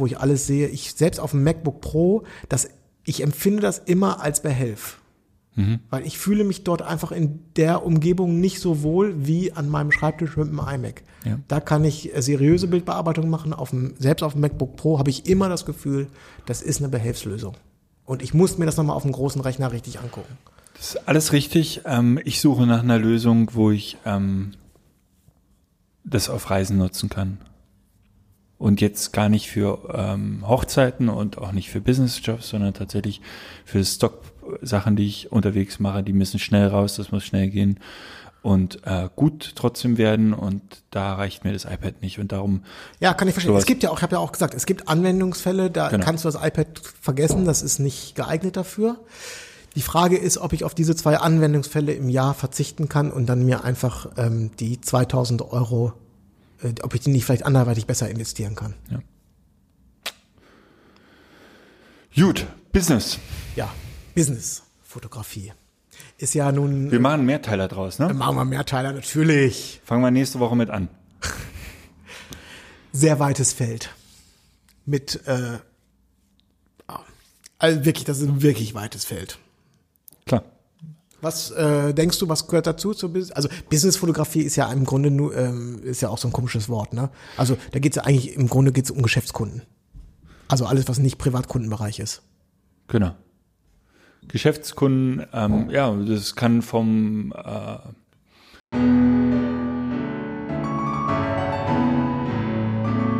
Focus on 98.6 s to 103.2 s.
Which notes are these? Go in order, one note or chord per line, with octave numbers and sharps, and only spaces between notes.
E1 E2 B2 G#3 B3
E2 B2 G#3 D5
D2 D3 F#3 A3
D2 C#3 E3 E5
C#6
C#6
D6
C#6
G#1 F#2 C#3 E5
E5
F#5
A5
F#1 E2 C#3 E3 B3 B5
A1 A2 F#3
E2 C#3 F#3 A3 D6
C#6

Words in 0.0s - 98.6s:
wo ich alles sehe. Ich selbst auf dem MacBook Pro, das, ich empfinde das immer als Behelf. Weil ich fühle mich dort einfach in der Umgebung nicht so wohl wie an meinem Schreibtisch mit dem iMac. Ja. Da kann ich äh, seriöse Bildbearbeitung machen. Auf dem, selbst auf dem MacBook Pro habe ich immer das Gefühl, das ist eine Behelfslösung. Und ich muss mir das nochmal auf dem großen Rechner richtig angucken. Das ist alles richtig. Ähm, ich suche nach einer Lösung, wo ich ähm, das auf Reisen nutzen kann. Und jetzt gar nicht für ähm, Hochzeiten und auch nicht für Businessjobs, sondern tatsächlich für Stock-Sachen, die ich unterwegs mache. Die müssen schnell raus, das muss schnell gehen und äh, gut trotzdem werden. Und da reicht mir das iPad nicht. Und darum, Ja, kann ich verstehen. Es gibt ja auch, ich habe ja auch gesagt, es gibt Anwendungsfälle, da Genau. kannst du das iPad vergessen, das ist nicht geeignet dafür. Die Frage ist, ob ich auf diese zwei Anwendungsfälle im Jahr verzichten kann und dann mir einfach ähm, die 2000 Euro, äh, ob ich die nicht vielleicht anderweitig besser investieren kann. gut, Business. Ja, Business-Fotografie. Ist ja nun, Wir machen mehr Teiler draus, ne? machen wir Mehrteiler natürlich. Fangen wir nächste Woche mit an. Sehr weites Feld. Mit, äh, also wirklich, das ist ein wirklich weites Feld. Klar. Was äh, denkst du, was gehört dazu? Zu, Bus- also Businessfotografie ist ja im Grunde nur, ähm, ist ja auch so ein komisches Wort, ne? Also da geht's ja eigentlich, im Grunde geht's um Geschäftskunden. Also alles, was nicht Privatkundenbereich ist. Genau. Geschäftskunden, ähm, ja, das kann vom äh,